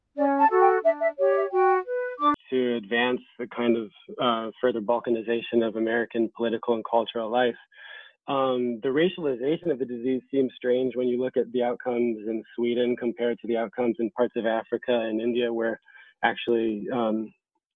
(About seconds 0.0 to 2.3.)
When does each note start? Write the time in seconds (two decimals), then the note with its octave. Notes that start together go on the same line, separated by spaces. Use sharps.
0.16 C#4 D5
0.39 A5
0.50 F#4 A4
0.62 G5
0.84 D4 E5
1.01 E5
1.18 G4 C#5
1.31 D5
1.35 E5
1.52 F#4 G5
1.86 B4
2.19 D4 D6